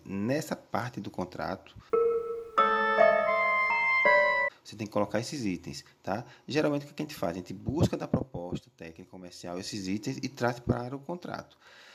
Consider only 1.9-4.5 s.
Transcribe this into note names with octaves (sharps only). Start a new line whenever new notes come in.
A#4
A4 C#5 D#6 E6
D#5 E5 D#6
C6
A#5
C#5 D5 B5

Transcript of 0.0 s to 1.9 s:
Nessa parte do contrato,